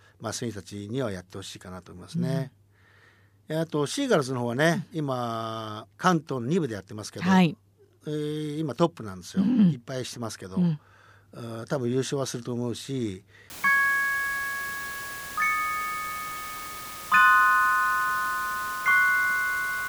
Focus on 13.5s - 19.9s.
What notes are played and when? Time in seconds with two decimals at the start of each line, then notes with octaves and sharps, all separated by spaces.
13.64 C#6 G#6 C#7
15.37 D#6 A6 C#7
17.12 C6 D#6 F#6 A6 D#7
18.86 C#6 F#6 C7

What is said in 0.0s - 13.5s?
まあ、選手たちにはやってほしいかなと思いますね。あとシーガルズの方はね今関東の2部でやってますけど、はい、えー、今トップなんですよ、いっぱいしてますけど、多分優勝はすると思うし